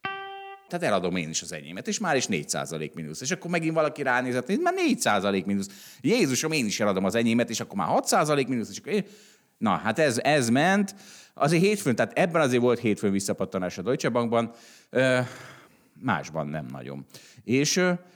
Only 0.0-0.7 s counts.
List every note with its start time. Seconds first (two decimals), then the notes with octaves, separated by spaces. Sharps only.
0.05 G4